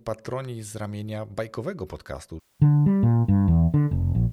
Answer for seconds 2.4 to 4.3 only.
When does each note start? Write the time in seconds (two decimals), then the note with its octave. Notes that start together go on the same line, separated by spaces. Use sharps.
2.62 D3
2.86 G3
3.03 A#2
3.28 G2
3.48 E2
3.74 D3
3.91 F1
4.15 A#1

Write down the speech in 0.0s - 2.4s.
patroni z ramienia bajkowego podcastu,